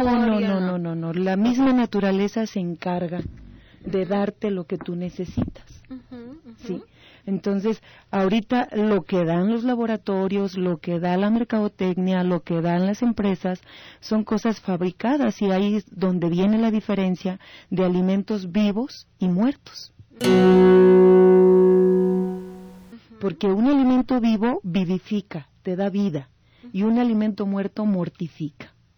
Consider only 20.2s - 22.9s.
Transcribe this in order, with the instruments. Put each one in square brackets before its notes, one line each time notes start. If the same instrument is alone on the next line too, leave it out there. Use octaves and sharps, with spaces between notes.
[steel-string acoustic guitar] F#3 B3